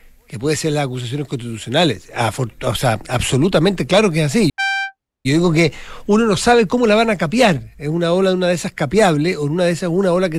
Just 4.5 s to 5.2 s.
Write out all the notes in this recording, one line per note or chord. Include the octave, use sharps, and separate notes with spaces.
G5